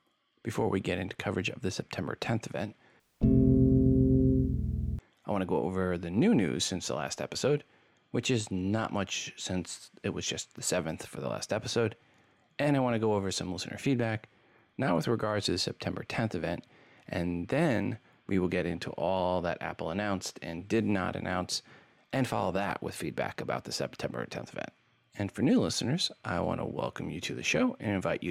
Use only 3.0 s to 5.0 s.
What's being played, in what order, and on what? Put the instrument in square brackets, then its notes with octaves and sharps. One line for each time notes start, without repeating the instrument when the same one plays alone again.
[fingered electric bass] E1 B1 A3 [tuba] C3